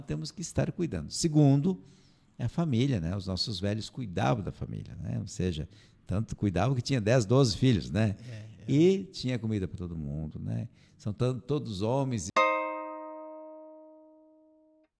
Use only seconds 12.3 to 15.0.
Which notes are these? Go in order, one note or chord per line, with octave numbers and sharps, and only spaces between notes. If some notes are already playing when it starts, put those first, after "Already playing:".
D#4 C5 D#6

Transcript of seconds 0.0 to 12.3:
temos que estar cuidando. Segundo, é a família, né? os nossos velhos cuidavam da família, né? ou seja, tanto cuidavam que tinha 10, 12 filhos, né? E tinha comida para todo mundo, né? São todos homens